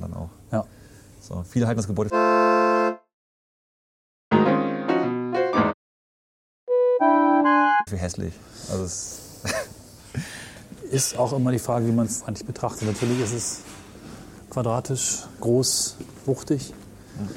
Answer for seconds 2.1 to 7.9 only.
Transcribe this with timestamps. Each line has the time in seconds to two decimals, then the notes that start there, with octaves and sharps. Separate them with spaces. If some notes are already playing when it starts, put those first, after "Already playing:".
2.11 A3 F4 C5
4.31 D2 G#2 D#3 F#3 G#3 A#5
4.45 D#3 G#3 C4 C#4 F4
4.88 F3 C#4 D#4 F#4
5.03 B2
5.32 F4 F#4 C5
5.53 E2 G#2 G#3 B3 D#4 D6
6.69 B4
7.01 D4 E4 G5
7.45 G#5 C6 F#6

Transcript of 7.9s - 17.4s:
für hässlich. Also es, Ist auch immer die Frage, wie man es eigentlich betrachtet. Natürlich ist es quadratisch, groß, wuchtig.